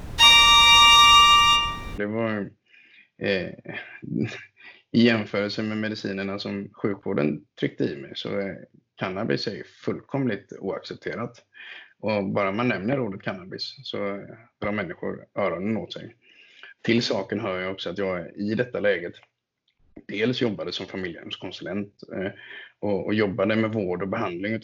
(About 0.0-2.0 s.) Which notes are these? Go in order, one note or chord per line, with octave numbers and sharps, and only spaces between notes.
A#5 D6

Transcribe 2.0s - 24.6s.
det var eh, i jämförelse med medicinerna som sjukvården tryckte i mig så är cannabis är fullkomligt oaccepterat. Och bara man nämner ordet cannabis så drar människor öronen åt sig. Till saken hör jag också att jag i detta läget dels jobbade som familjehemskonsulent eh, och jobbade med vård och behandling